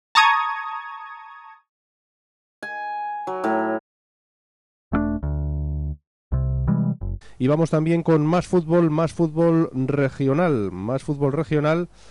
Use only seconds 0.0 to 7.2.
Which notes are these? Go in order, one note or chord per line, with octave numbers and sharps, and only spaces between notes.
A5 A#5 C#6 D#6 G#6
G#5
F#3
A2
E1 A3 A#3 D4
D2
C2 C3
C3 E3 G3 G#3
F#1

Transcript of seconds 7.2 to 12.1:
y vamos también con más fútbol, más fútbol regional, más fútbol regional